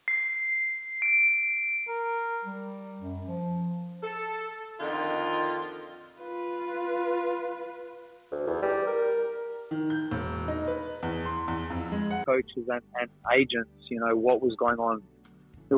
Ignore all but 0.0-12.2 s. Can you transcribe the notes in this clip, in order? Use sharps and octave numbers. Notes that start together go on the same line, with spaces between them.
C7
D7
A#4
G3
F#2
F3
A4
F2 D3 D#3 F4
F4 B4
D2
E2
G3
A#4
D#3
G6
E1
D#4
B4
E2
C6
E2
F2
G#3
F#5